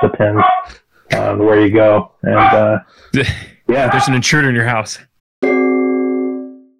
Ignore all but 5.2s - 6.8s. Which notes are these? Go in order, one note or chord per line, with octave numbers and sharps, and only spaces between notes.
C4 F#4 G#4 D5 C7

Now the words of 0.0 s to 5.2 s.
depends on where you go. And uh, yeah, There's an intruder in your house.